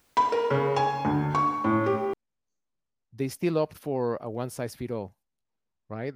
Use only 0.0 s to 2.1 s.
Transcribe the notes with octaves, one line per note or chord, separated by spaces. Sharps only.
B5
A#4
C#3
G#5
D2
C#6
A2
G4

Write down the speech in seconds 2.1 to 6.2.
they still opt for a one size fit all, right?